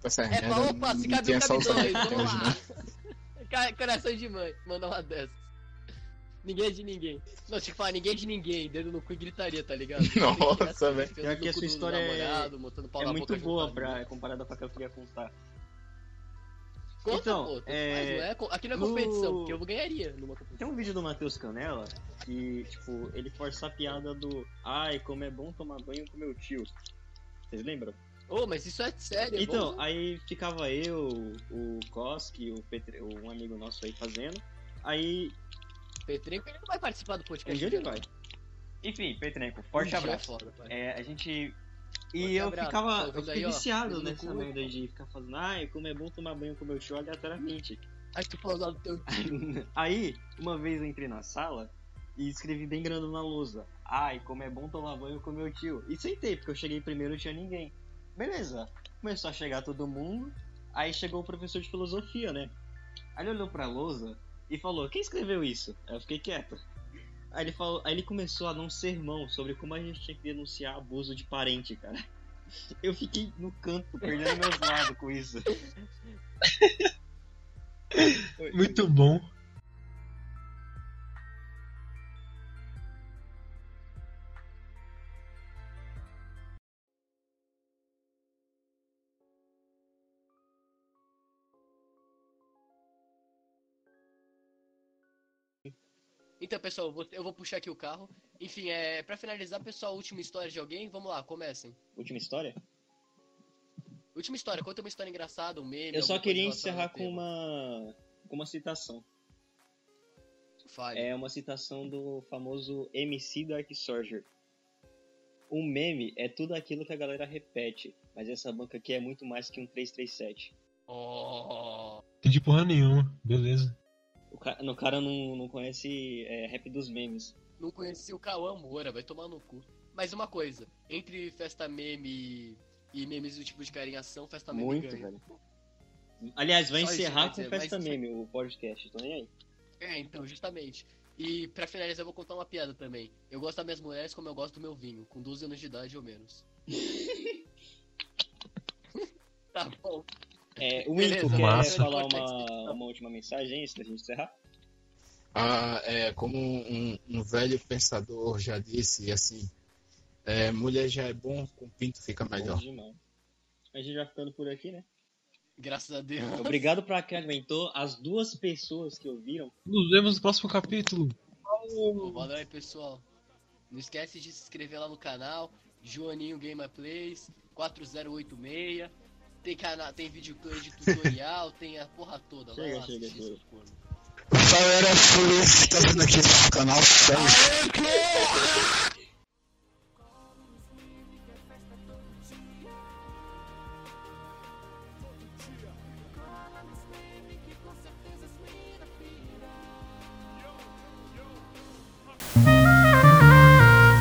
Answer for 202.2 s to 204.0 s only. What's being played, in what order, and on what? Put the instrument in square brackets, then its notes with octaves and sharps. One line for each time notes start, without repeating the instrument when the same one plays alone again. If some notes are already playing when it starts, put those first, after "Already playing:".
[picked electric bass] A#2
[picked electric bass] C2 C3 [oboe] D#5
[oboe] F5
D#5
C5
[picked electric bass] D3 [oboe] D5
[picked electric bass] D#3
[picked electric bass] D2 D3 [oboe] A#4
[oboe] C5
[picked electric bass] A#1 A#2 [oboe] A#4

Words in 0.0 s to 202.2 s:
pra essa É merda. pra, opa, não, se não cabe um, cabe dois, vamos lá. Coração de mãe, manda uma dessas. Ninguém é de ninguém. Não, tinha que falar ninguém é de ninguém, dedo no cu e gritaria, tá ligado? Nossa, velho. Enfiando Pior que essa história é- namorado, É na muito boca boa pra, comparada com a que eu queria contar. Conta, Então, pô, é, faz, é? Aqui não é no- competição, porque eu ganharia numa competição. Tem um vídeo do Matheus Canela que, tipo, ele força a piada do Ai, como é bom tomar banho com meu tio. Vocês lembram? Ô, mas isso é sério, é Então, bom. aí ficava eu, o Koski, o Petre, um amigo nosso aí fazendo. Aí, Petrenco ele não vai participar do um podcast. dia ele vai. Enfim, Petrenco, Um forte dia é abraço. foda. É, a gente. E eu abraço, ficava. Eu fiquei aí, ó? viciado no nessa merda de ficar falando, ai, como é bom tomar banho com meu tio aleatoriamente. Aí tu falou do teu Aí, uma vez eu entrei na sala e escrevi bem grande na lousa. Ai, como é bom tomar banho com meu tio. E sentei, porque eu cheguei primeiro e não tinha ninguém. Beleza. Começou a chegar todo mundo. Aí chegou o professor de filosofia, né? Aí ele olhou pra lousa e falou, quem escreveu isso? Aí eu fiquei quieto. Aí ele, falou, aí ele começou a dar um sermão sobre como a gente tinha que denunciar abuso de parente, cara. Eu fiquei no canto, perdendo meus lados com isso. Muito bom. Então, pessoal, eu vou, eu vou puxar aqui o carro. Enfim, é, pra finalizar, pessoal, última história de alguém, vamos lá, comecem. Última história? Última história, conta uma história engraçada, um meme. Eu só queria encerrar com uma, com uma citação. Fale. É uma citação do famoso MC Dark Soldier. Um meme é tudo aquilo que a galera repete, mas essa banca aqui é muito mais que um 337. Oh, Entendi porra nenhuma. Beleza. O cara, no cara não, não conhece é, rap dos memes. não conheci o Cauã Moura, vai tomar no cu. Mas uma coisa, entre festa meme e memes do tipo de carinhação, festa meme Muito, ganha. velho. Aliás, vai Só isso, encerrar quer com dizer, Festa mas- Meme, o podcast, tô nem aí. É, então, justamente. E pra finalizar, eu vou contar uma piada também. Eu gosto das minhas mulheres como eu gosto do meu vinho, com 12 anos de idade ou menos. tá bom. É, o Winco quer massa. falar uma, uma última mensagem antes da gente encerrar? Ah, é, como um, um velho pensador já disse, assim, é, mulher já é bom, com pinto fica melhor. Bom. A gente vai ficando por aqui, né? Graças a Deus. Obrigado pra quem aguentou. As duas pessoas que ouviram. Nos vemos no próximo capítulo. Pô, Valeu aí, pessoal. Não esquece de se inscrever lá no canal. Joaninho Gamer Plays 4086. Tem, cana tem videoplay de tutorial, tem a porra toda. Chega, lá chega, chega. porra. Galera, foi tá vendo aqui no canal, sério. A